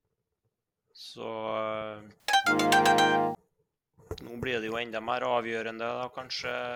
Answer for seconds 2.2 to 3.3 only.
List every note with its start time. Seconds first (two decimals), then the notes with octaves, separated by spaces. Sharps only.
2.28 G#5
2.33 G5
2.46 G#2 D#3 A#3 F4 F5
2.59 F5
2.72 G5
2.86 G5
2.98 G5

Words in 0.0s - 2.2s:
Så